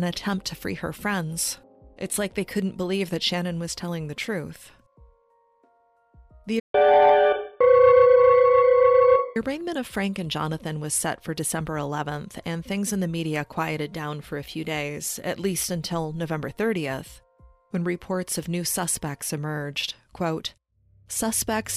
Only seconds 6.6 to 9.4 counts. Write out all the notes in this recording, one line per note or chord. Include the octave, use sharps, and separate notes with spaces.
G#4 D5 F#5 G5 A5
B4 C5 C#6